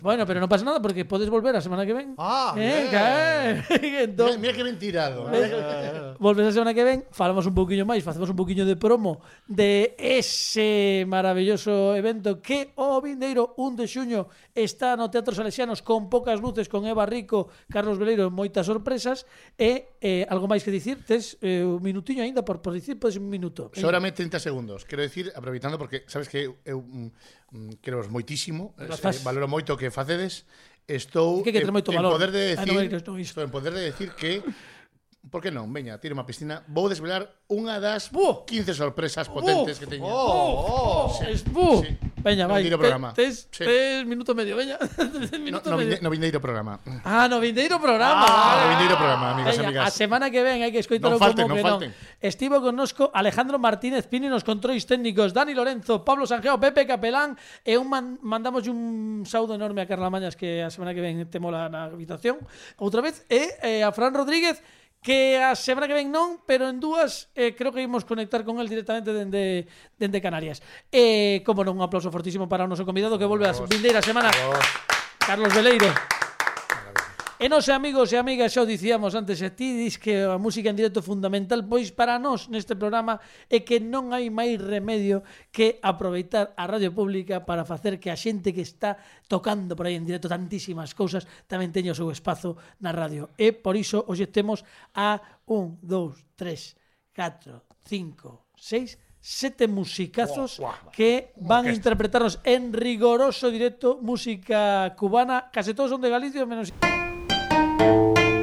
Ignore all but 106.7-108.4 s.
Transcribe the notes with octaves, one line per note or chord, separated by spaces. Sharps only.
F4
G5
D#4
A2
F4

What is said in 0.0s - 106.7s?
Bueno, pero non pasa nada porque podes volver a semana que ven. Ah, eh, eh. Entón, mira, mira que ben tirado. Eh. Volves a semana que ven, falamos un pouquiño máis, facemos un pouquiño de promo de ese maravilloso evento que o vindeiro Viveiro 1 de xuño está no Teatro Salesianos con poucas luces con Eva Rico, Carlos Veleiro moitas sorpresas e eh, algo máis que dicir tes eh, un minutiño aínda por, por dicir podes un minuto eh? Seguramente 30 segundos quero dicir aproveitando porque sabes que eu mm, mm quero moitísimo eh, valoro moito o que facedes estou que que en, moito en valor. poder de decir ah, no, no, estou en poder de decir que Por que non? Veña, tiro unha piscina. Vou desvelar unha das 15 sorpresas potentes que teño. Oh, oh, oh, sí, sí. Veña, vai. Vindeiro programa. Tes, sí. tes minuto medio, veña. minuto no, no, medio. No vindeiro programa. Ah, no vindeiro programa. Ah, vale. no vindeiro programa, amigos veña, amigas. A semana que ven hai que escoitalo no falten, como no que falten. non. Estivo connosco Alejandro Martínez Pini nos controis técnicos, Dani Lorenzo, Pablo Sanjeo, Pepe Capelán e un man, mandamos un saúdo enorme a Carla Mañas que a semana que ven te mola na habitación. Outra vez e eh, a Fran Rodríguez que a semana que ven non, pero en dúas eh, creo que imos conectar con el directamente dende, dende Canarias. Eh, como non, un aplauso fortísimo para o noso convidado que volve a vindeira semana. Carlos Veleiro. E nos amigos e amigas, xa o dicíamos antes a ti, dis que a música en directo é fundamental, pois para nós neste programa é que non hai máis remedio que aproveitar a radio pública para facer que a xente que está tocando por aí en directo tantísimas cousas tamén teña o seu espazo na radio. E por iso hoxe temos a 1, 2, 3, 4, 5, 6, sete musicazos wow, wow. que van a interpretarnos en rigoroso directo música cubana, case todos son de Galicia menos